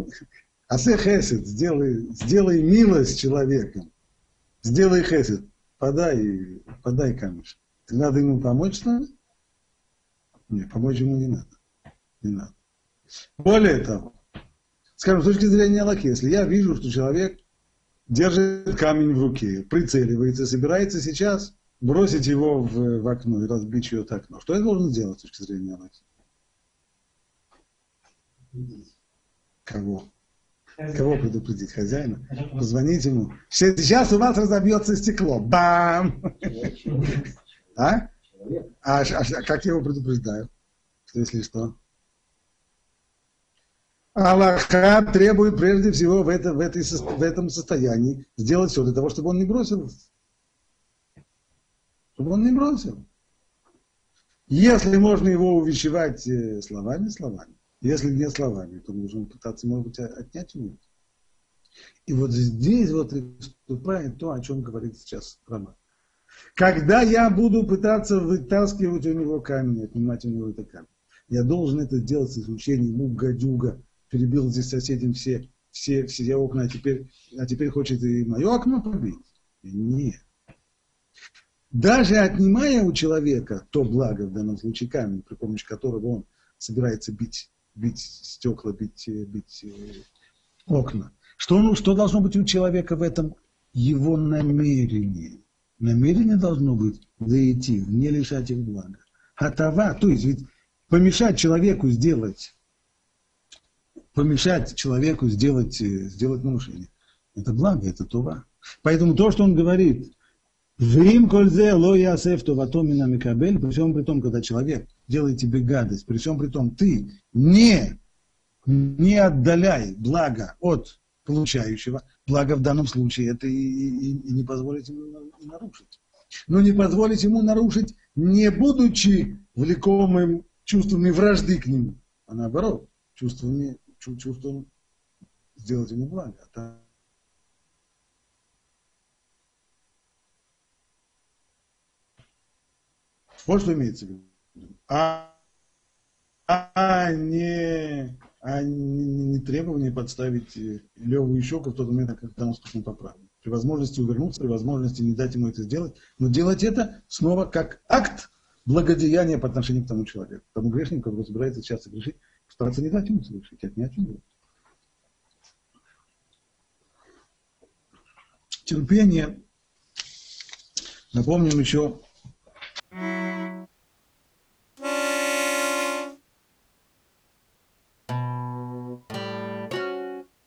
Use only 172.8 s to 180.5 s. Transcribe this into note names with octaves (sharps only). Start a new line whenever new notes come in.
F#3 E4
C#4 D4 F4
B2
A2 G3
C#4 F#4 C#5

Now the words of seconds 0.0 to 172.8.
Асе хесед, сделай, сделай милость человеком. Сделай хесед. Подай, подай камешек. Надо ему помочь, что ли? Нет, помочь ему не надо. Не надо. Более того, скажем, с точки зрения Аллахи, если я вижу, что человек держит камень в руке, прицеливается, собирается сейчас бросить его в, в окно и разбить чье-то окно, что я должен сделать с точки зрения Аллахи? Кого? Кого предупредить? Хозяина? Позвонить ему. Сейчас у вас разобьется стекло. Бам! А? А, а, как я его предупреждаю? Если что? Аллаха требует прежде всего в, это, в, этой, в этом состоянии сделать все для того, чтобы он не бросил. Чтобы он не бросил. Если можно его увещевать э, словами, словами. Если не словами, то нужно пытаться, может быть, отнять у него. И вот здесь вот вступает то, о чем говорит сейчас Роман. Когда я буду пытаться вытаскивать у него камень, отнимать у него это камень, я должен это делать с изучением мугадюга, перебил здесь соседям все, все, все окна, а теперь, а теперь хочет и мое окно побить? Нет. Даже отнимая у человека то благо, в данном случае камень, при помощи которого он собирается бить, бить стекла, бить, бить э, окна, что, ну, что должно быть у человека в этом? Его намерение. Намерение должно быть зайти, не лишать их блага. Хатава, то есть ведь помешать человеку сделать, помешать человеку сделать, э, сделать нарушение. Это благо, это това. Поэтому то, что он говорит, Вим кользе ло ясеф товатомина микабель, при всем при том, когда человек делает тебе гадость, при всем при том, ты не, не отдаляй благо от получающего, благо в данном случае это и, и, и не позволить ему нарушить. Но не позволить ему нарушить, не будучи влекомым чувствами вражды к нему, а наоборот, чувствами, чувством сделать ему благо. Вот что имеется в виду. А, а не а не, не требование подставить э, левую щеку в тот момент, когда он стукнул по. При возможности увернуться, при возможности не дать ему это сделать, но делать это снова как акт благодеяния по отношению к тому человеку, к тому грешнику, который собирается часто грешить, стараться не дать ему совершить, отнять у него. Терпение, напомним еще